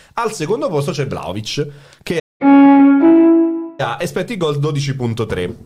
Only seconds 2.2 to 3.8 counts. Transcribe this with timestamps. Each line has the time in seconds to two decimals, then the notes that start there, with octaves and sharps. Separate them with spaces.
2.42 C#4
3.01 E4